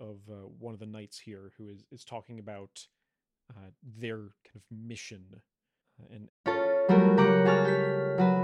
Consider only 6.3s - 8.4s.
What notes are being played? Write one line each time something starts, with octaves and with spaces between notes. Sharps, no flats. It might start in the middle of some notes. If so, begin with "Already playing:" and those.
C#4 F4 A4
F#3 G3 A3 F#4 A#4
C#3 G4 A#5 D6 F#6 C#7
F#4 G#4 C#5 A5 F6
G4 B6
F#3 F#4 B4